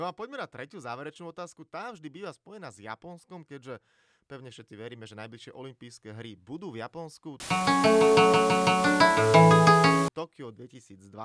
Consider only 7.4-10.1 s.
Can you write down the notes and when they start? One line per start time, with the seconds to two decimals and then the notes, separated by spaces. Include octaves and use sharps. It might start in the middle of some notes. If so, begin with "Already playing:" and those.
7.50 F#3
7.67 C#4
7.84 A3
8.01 F#3
8.17 F#3
8.34 F#3
8.50 F#3
8.67 F#3
8.84 D4
9.00 E4
9.17 A2
9.34 E3
9.51 G#4
9.67 G#4
9.84 C#4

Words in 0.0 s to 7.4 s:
No a poďme na tretiu záverečnú otázku. Tá vždy býva spojená s Japonskom, keďže pevne všetci veríme, že najbližšie olympijské hry budú v Japonsku.